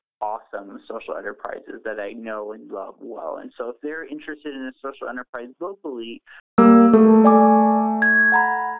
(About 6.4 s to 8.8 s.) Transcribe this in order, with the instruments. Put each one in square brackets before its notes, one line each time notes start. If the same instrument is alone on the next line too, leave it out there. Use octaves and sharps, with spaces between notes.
[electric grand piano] G3 A#3 [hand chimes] E6
[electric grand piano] A3 [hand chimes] A4
[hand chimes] D5 G#5 D6
G#6
F#5 A#5 B5